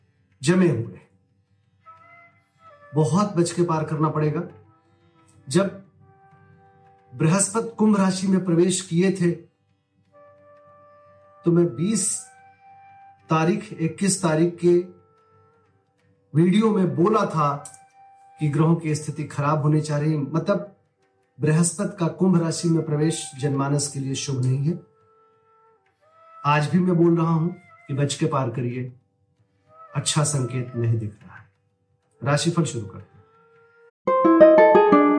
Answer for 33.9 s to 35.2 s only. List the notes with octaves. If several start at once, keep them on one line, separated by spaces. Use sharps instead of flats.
C5
E4
D#5
A4
G#4
D4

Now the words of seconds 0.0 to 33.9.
जमे हुए। बहुत बच के पार करना पड़ेगा। जब बृहस्पति कुंभ राशि में प्रवेश किए थे तो मैं 20 तारीख 21 तारीख के वीडियो में बोला था कि ग्रहों की स्थिति खराब होने जा रही मतलब बृहस्पति का कुंभ राशि में प्रवेश जनमानस के लिए शुभ नहीं है। आज भी मैं बोल रहा हूँ कि बच के पार करिए। अच्छा संकेत नहीं दिख रहा है। राशिफल शुरू करते